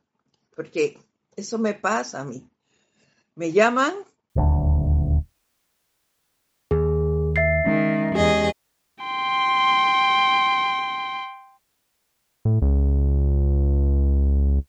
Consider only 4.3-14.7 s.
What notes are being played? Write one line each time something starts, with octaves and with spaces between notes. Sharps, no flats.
D#1 D2
D#2 G#4
E5 A6 C7
D#3 G#3 C#4
E2 G4 G#4 D#5
G5 C6
A2
C#2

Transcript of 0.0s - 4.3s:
Porque eso me pasa a mí. Me llaman,